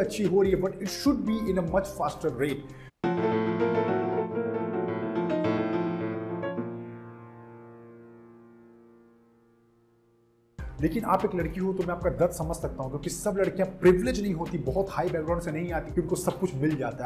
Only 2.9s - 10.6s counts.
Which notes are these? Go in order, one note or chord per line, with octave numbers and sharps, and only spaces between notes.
F3 F#3 F#4
A2
A3 A4
A2
F3
F3 A#3 A#4
A2 A3 A4
A2 F#3 F#4
F3 F#3 F#4
A#4
F3 A3 A4
A2 A#3 A#4
A2
A3 A4
F3
F3 F#3 F#4
A2
A2
F3
F3 D#4 D#5
A2
A2
F3
F3
A2
A2
F3
F3 C#4 C#5
A#2